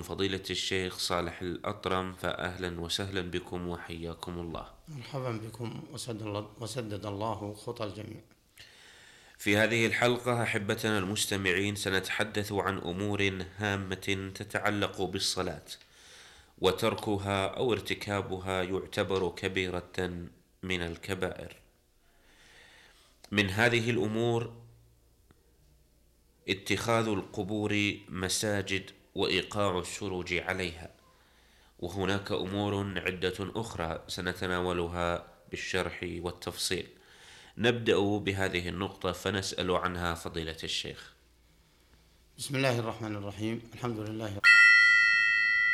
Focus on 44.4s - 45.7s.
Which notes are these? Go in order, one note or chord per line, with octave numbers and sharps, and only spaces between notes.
F6 A#6 B6 E7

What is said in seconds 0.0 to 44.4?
فضيلة الشيخ صالح الأطرم فأهلا وسهلا بكم وحياكم الله. مرحبا بكم وسدد الله, وسدد الله خطى الجميع. في هذه الحلقة أحبتنا المستمعين سنتحدث عن أمور هامة تتعلق بالصلاة وتركها أو ارتكابها يعتبر كبيرة من الكبائر. من هذه الأمور اتخاذ القبور مساجد وإيقاع السروج عليها. وهناك أمور عدة أخرى سنتناولها بالشرح والتفصيل. نبدأ بهذه النقطة فنسأل عنها فضيلة الشيخ. بسم الله الرحمن الرحيم. الحمد لله